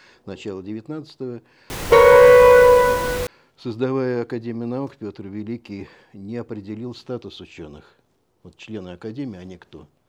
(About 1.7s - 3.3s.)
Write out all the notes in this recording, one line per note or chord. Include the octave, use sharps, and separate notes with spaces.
A#4 B4 C#5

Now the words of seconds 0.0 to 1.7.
начала XIX